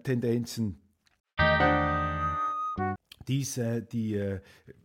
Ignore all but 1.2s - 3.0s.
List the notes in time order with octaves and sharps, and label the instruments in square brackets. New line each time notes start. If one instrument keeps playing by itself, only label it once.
[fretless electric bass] E2 D#3 A3 [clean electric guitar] D#4 G4 [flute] D#5
[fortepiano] D4 C5 F#5 [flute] D#6
[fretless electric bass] G2 [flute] F#4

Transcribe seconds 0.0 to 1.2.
Tendenzen.